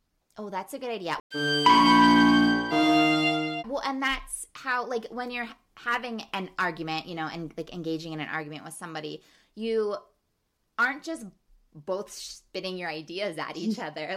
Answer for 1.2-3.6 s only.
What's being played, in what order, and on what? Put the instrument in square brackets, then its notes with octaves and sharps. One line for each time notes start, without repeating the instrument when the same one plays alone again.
[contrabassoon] D3 [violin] G6
[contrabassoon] A#1 [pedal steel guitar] B5 C#6
[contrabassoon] D#3 [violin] F5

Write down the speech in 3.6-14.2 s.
Well, and that's how, like, when you're having an argument, you know, and like engaging in an argument with somebody, you aren't just both spitting your ideas at each other.